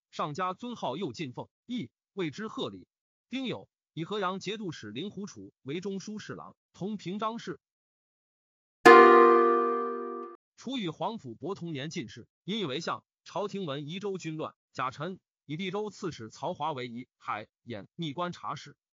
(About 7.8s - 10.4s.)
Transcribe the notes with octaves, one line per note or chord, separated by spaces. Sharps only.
B3 F4 G4 A#4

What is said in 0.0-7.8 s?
上加尊号又进奉，亦谓之贺礼。丁酉，以河阳节度使灵狐楚为中书侍郎，同平章事。